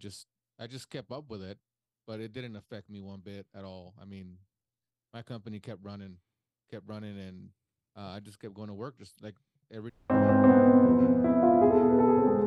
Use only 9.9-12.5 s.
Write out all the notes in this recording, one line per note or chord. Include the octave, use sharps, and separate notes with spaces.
G#2 E3 C4
C4
C4
B3
F2
E3
E4
F4
E2 B2 G#4
A4
B4
A4
G#4
C4
G#3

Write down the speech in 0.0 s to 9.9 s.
just I just kept up with it, but it didn't affect me one bit at all. I mean, my company kept running, kept running, and uh, I just kept going to work just like every